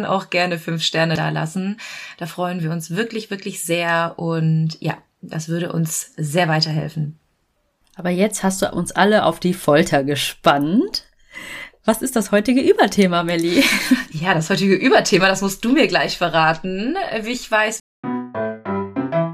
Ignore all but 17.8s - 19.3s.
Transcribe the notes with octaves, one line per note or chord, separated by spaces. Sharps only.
B2 B3
A2 A3
G2 G3
C3 C4
E3 E4